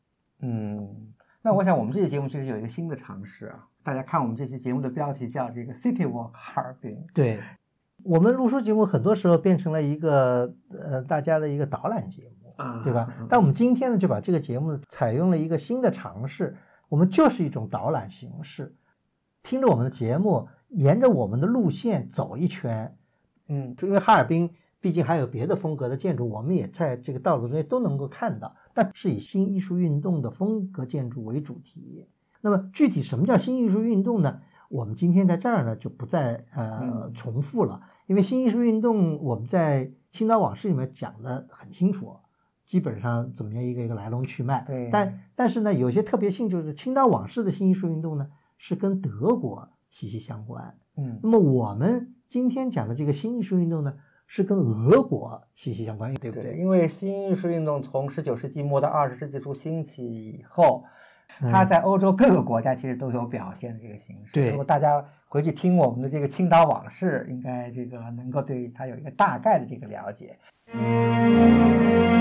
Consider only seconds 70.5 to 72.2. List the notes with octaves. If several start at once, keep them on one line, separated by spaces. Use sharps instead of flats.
A#2 G#3 A#3
F2 D3 G#3
F#2 F3 G#3 A#3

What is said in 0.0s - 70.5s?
嗯，那我想我们这期节目其实有一个新的尝试啊，大家看我们这期节目的标题叫这个 City Walk 哈尔滨。对，我们录书节目很多时候变成了一个呃大家的一个导览节目啊，对吧？但我们今天呢就把这个节目采用了一个新的尝试。我们就是一种导览形式，听着我们的节目，沿着我们的路线走一圈，嗯，就因为哈尔滨毕竟还有别的风格的建筑，我们也在这个道路中间都能够看到，但是以新艺术运动的风格建筑为主题。那么具体什么叫新艺术运动呢？我们今天在这儿呢就不再呃重复了，因为新艺术运动我们在青岛往事里面讲的很清楚。基本上怎么样一个一个来龙去脉？对，但但是呢，有些特别性就是青岛往事的新艺术运动呢，是跟德国息息相关。嗯，那么我们今天讲的这个新艺术运动呢，是跟俄国息息相关，对不对？因为新艺术运动从十九世纪末到二十世纪初兴起以后。它在欧洲各个国家其实都有表现的这个形式。对，如果大家回去听我们的这个青岛往事，应该这个能够对它有一个大概的这个了解。